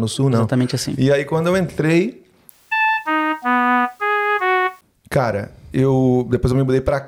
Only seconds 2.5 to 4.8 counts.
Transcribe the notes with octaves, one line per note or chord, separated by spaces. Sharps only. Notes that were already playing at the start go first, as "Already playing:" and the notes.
A5
D#4
B3
G#4
F#4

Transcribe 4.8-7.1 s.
cara, eu. Depois eu me mudei pra cá.